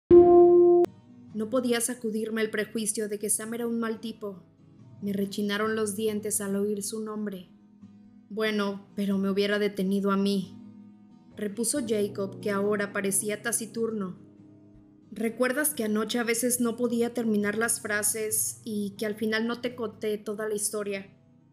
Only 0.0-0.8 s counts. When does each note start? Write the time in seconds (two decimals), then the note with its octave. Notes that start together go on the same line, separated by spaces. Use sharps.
0.11 F4